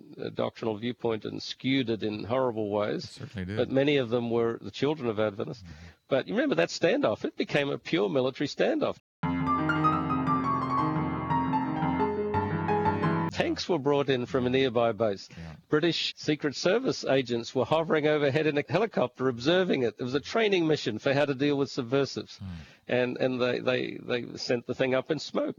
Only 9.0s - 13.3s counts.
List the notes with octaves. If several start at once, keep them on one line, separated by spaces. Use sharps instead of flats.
F2
F2
D6
D#3
F6
D#3
D#6
F2 E6
C3 D#6
F2 D6
C3 C#6
C3 C6
C#6
D#3 C6
F2
C3
F2 A#5
F2
A5
D#3
G5
F2
G#3 A5
G#3
G2 A5
E3
G#3 G#5
G2 A5
E3 C6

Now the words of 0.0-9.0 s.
uh, doctrinal viewpoint and skewed it in horrible ways. certainly did. But many of them were the children of Adventists. Mm-hmm. But you remember that standoff? It became a pure military standoff.